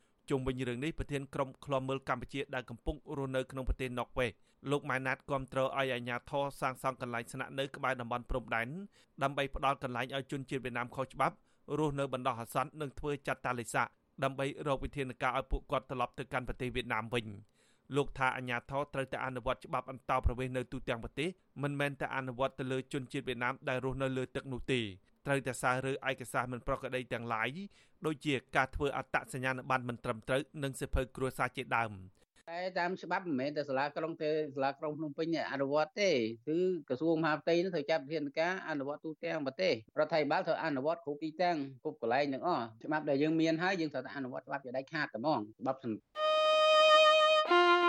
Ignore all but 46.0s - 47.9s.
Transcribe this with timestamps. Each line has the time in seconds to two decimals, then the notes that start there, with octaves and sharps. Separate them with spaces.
46.18 D#5
47.48 F4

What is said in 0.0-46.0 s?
ជុំវិញរឿងនេះប្រធានក្រុមឃ្លាំមើលកម្ពុជាដែលកំពុងរស់នៅក្នុងប្រទេសណ័រវេសលោកម៉ែនណាតគាំទ្រឲ្យអាជ្ញាធរសាងសង់កន្លែងស្នាក់នៅក្បែរតំបន់ព្រំដែនដើម្បីផ្ដល់កន្លែងឲ្យជនជាតិវៀតណាមខុសច្បាប់រស់នៅបណ្ដោះអាសន្ននិងធ្វើចាត់តាលិស័កដើម្បីរកវិធានការឲ្យពួកគាត់ត្រឡប់ទៅកាន់ប្រទេសវៀតណាមវិញ។លោកថាអាញាធរត្រូវតែអនុវត្តច្បាប់អន្តោប្រវេសន៍នៅទូទាំងប្រទេសមិនមែនតែអនុវត្តទៅលើជនជាតិវៀតណាមដែលរស់នៅលើទឹកនោះទេត្រូវតែសាររើឯកសារមិនប្រក្រតីទាំងឡាយដូចជាការធ្វើអត្តសញ្ញាណប័ណ្ណមិនត្រឹមត្រូវនិងសិភៅគ្រួសារជាដើមតែតាមច្បាប់មិនមែនតែសាលាក្រុងទេសាលាក្រុងភ្នំពេញអនុវត្តទេគឺក្រសួងមហាផ្ទៃនឹងត្រូវចាត់វិធានការអនុវត្តទូទាំងប្រទេសរដ្ឋាភិបាលត្រូវអនុវត្តគ្រប់ទីតាំងគ្រប់កន្លែងទាំងអស់ច្បាប់ដែលយើងមានហើយយើងត្រូវតែអនុវត្តច្បាប់ជាដាច់ខាតតែហ្មងច្បាប់